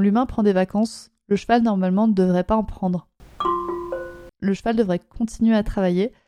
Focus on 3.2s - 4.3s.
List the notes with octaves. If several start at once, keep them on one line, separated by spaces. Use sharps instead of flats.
D6
F4 C6
F4
C5